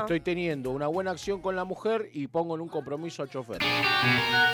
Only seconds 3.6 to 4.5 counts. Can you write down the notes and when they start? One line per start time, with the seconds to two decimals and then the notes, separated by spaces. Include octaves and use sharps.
3.62 D4 G#4
3.84 F#4 G4
4.02 B2 G#5
4.18 A#4
4.32 F#5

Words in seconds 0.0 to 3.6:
estoy teniendo una buena acción con la mujer y pongo en un compromiso al chofer.